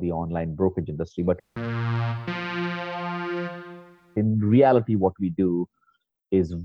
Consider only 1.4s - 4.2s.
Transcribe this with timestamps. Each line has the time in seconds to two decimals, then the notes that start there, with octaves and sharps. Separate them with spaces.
1.56 A#2
2.27 F3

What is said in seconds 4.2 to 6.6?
in reality what we do is